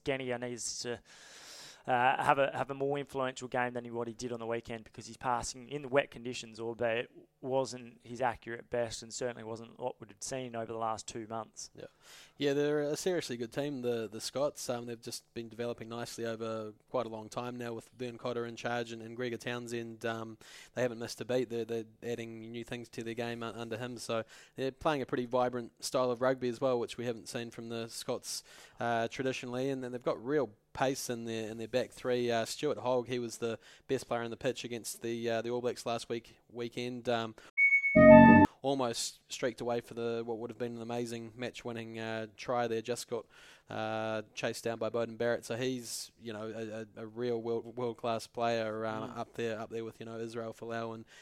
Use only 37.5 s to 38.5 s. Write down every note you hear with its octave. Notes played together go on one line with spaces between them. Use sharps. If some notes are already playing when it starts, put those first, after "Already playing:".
C#7
F#1 D#5
A5
G2